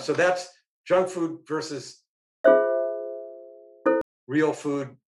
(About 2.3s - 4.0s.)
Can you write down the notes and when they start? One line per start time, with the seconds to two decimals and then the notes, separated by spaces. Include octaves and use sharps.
2.44 F4 G#4 C5 E5
3.86 E4 A4 C5